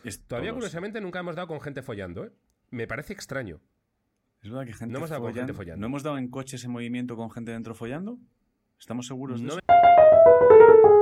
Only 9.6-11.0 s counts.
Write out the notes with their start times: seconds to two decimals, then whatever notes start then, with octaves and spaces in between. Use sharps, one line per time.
9.69 F5
9.83 F5
9.98 D#5
10.12 E5
10.26 B4
10.41 B4
10.50 A4
10.60 A#4
10.68 A4
10.84 G#4